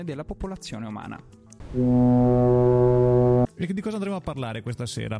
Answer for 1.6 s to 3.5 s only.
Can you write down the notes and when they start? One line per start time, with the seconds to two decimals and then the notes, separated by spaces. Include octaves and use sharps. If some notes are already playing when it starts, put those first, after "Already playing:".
1.75 B2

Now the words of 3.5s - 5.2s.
E di cosa andremo a parlare questa sera?